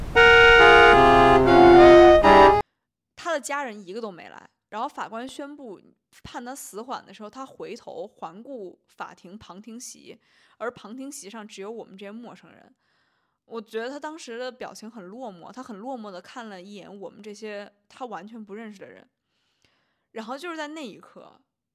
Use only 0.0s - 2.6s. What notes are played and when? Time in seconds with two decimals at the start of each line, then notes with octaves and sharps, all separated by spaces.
0.16 A#4 F#5 G#5 A#5
0.59 F4 G#4
0.94 C3 G4
1.47 C#4 F4 F5 F#5
1.78 D#5
2.24 G3 D4 E4 G#4 A#5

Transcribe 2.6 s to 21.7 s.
他的家人一个都没来。然后法官宣布判他死缓的时候，他回头环顾法庭旁听席，而旁听席上只有我们这些陌生人。我觉得他当时的表情很落寞，他很落寞的看了一眼我们这些他完全不认识的人。然后就是在那一刻，